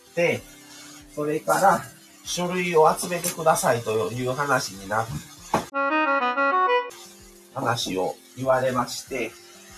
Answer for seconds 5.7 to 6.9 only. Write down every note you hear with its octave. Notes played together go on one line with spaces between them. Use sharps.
C#4
D#4
C#4
B3
C#4
F#4
B4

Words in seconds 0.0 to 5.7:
て、それから書類を集めてくださいという話になっ